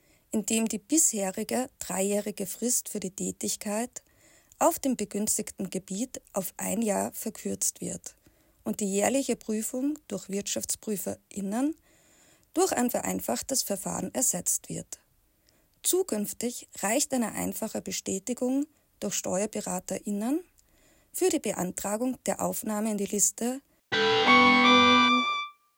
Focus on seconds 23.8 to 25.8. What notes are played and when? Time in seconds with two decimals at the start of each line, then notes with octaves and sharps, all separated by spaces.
23.93 A4 B4 G5
24.26 B3 C#6
24.64 D6